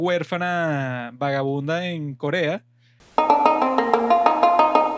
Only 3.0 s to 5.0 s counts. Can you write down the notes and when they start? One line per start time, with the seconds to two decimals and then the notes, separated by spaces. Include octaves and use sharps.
3.18 D#4
3.30 D4
3.46 D#4
3.62 C4
3.78 A#3
3.93 A#3
4.10 F4
4.26 D#4
4.43 F4
4.59 D#4
4.75 D#4